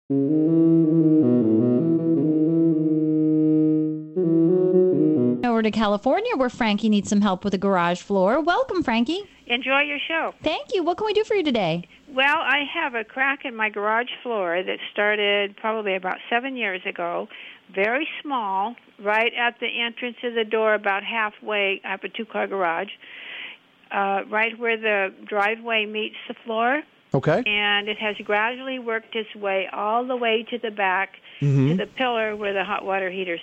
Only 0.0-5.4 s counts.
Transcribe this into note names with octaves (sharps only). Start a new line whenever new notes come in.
C#3
D#3
E3
D#3
E3
D#3
B2
A2
B2
E3
E3
C#3
D#3
E3
D#3
F#3
E3
F#3
F#3
C#3
D#3
B2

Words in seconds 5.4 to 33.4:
over to California where Frankie needs some help with a garage floor. Welcome, Frankie. Enjoy your show. Thank you. What can we do for you today? Well, I have a crack in my garage floor that started probably about seven years ago. Very small, right at the entrance of the door, about halfway. I have a two car garage, uh, right where the driveway meets the floor. Okay. And it has gradually worked its way all the way to the back Mhm. to the pillar where the hot water heater